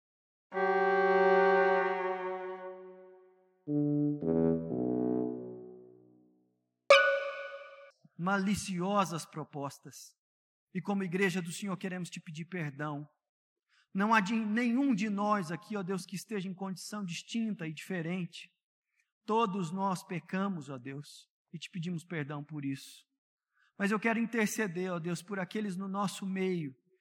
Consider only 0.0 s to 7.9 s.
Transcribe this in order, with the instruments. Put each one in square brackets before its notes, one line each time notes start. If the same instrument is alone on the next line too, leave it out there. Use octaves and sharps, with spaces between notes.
[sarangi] F#3 [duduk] G4
[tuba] D3
E2
B1
[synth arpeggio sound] C#5 D6 D#6 F#6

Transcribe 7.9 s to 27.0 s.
maliciosas propostas. E como igreja do Senhor queremos te pedir perdão não há de, nenhum de nós aqui, ó Deus, que esteja em condição distinta e diferente. Todos nós pecamos, ó Deus, e te pedimos perdão por isso. Mas eu quero interceder, ó Deus, por aqueles no nosso meio